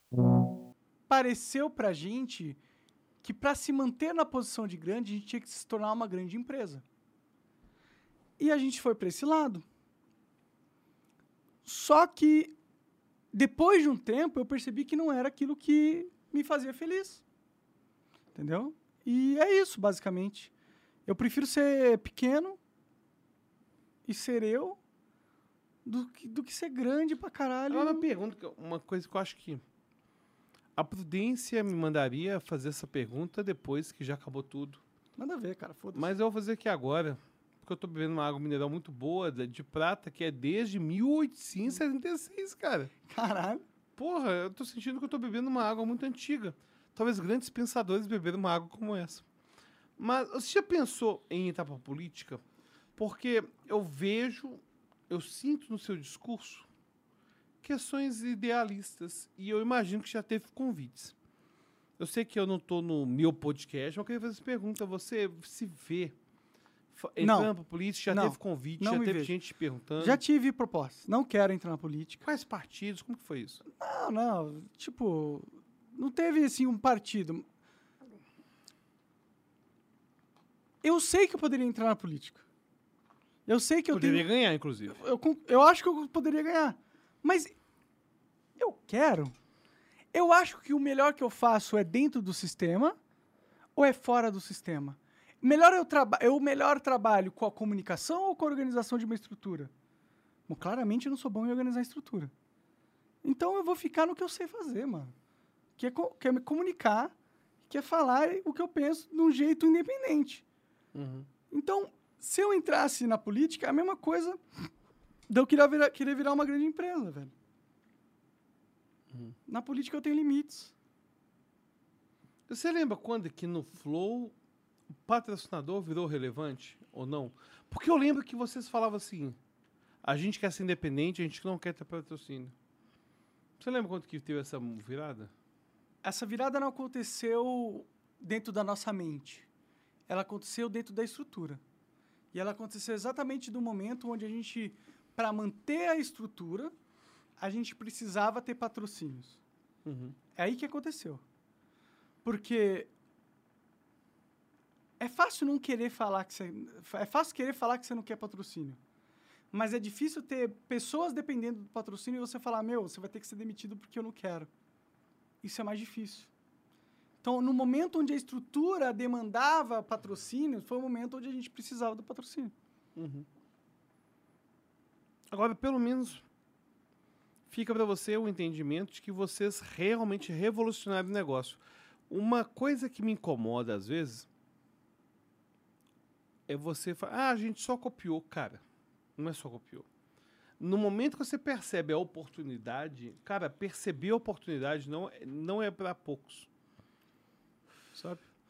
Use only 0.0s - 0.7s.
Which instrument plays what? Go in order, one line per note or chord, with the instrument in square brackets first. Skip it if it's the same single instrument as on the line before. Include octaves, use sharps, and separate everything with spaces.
[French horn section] B2 F#3